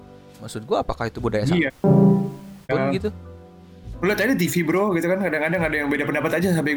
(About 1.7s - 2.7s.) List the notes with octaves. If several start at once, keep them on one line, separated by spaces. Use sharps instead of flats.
C#3 E3 G3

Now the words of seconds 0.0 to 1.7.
maksud gua apakah itu budaya Iya.